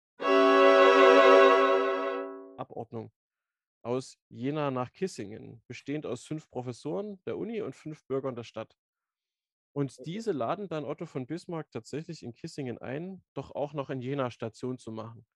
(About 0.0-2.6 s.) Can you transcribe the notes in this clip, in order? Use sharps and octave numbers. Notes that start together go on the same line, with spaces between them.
C#4 G4 B4 C#5 E5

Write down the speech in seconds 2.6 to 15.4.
Abordnung aus Jena nach Kissingen, bestehend aus fünf Professoren der Uni und fünf Bürgern der Stadt. Und diese laden dann Otto von Bismarck tatsächlich in Kissingen ein, doch auch noch in Jena Station zu machen.